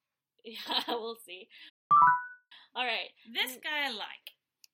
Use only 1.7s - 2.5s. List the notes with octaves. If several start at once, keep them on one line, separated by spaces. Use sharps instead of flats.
D6
E6
B5
F#6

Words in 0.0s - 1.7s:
Yeah, we'll see.